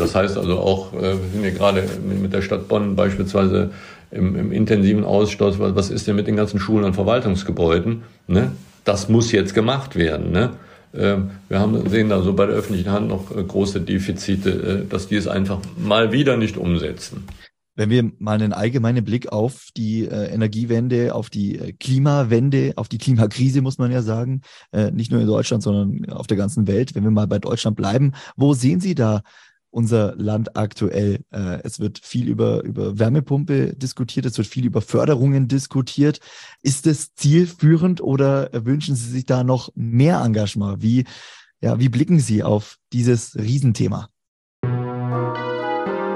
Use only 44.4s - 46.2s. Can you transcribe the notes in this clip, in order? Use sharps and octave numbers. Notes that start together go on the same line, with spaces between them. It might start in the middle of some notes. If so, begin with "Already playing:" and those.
B2
A#3 D#4 F4
B4
D#4 G#4
G3 A#4 C5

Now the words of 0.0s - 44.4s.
Das heißt also auch, wir sind ja gerade mit der Stadt Bonn beispielsweise im, im intensiven Ausstoß, was ist denn mit den ganzen Schulen und Verwaltungsgebäuden? Ne? Das muss jetzt gemacht werden. Ne? Ähm, wir haben, sehen da so bei der öffentlichen Hand noch äh, große Defizite, äh, dass die es einfach mal wieder nicht umsetzen. Wenn wir mal einen allgemeinen Blick auf die äh, Energiewende, auf die Klimawende, auf die Klimakrise, muss man ja sagen, nicht nur in Deutschland, sondern auf der ganzen Welt, wenn wir mal bei Deutschland bleiben, wo sehen Sie da unser Land aktuell? Äh, es wird viel über, über Wärmepumpe diskutiert, es wird viel über Förderungen diskutiert. Ist es zielführend oder wünschen Sie sich da noch mehr Engagement? Wie, ja, wie blicken Sie auf dieses Riesenthema?